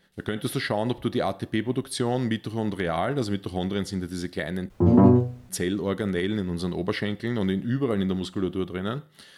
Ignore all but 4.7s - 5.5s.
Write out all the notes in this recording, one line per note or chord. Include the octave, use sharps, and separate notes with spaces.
F2
A#2
B2
G2
B2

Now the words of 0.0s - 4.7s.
Da könntest du schauen, ob du die ATP-Produktion mitochondrial, also Mitochondrien sind ja diese kleinen